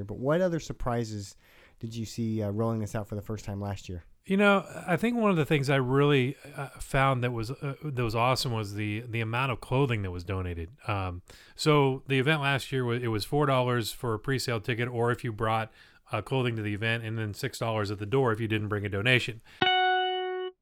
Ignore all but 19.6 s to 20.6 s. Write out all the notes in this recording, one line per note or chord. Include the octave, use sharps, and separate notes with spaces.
F#4 F#5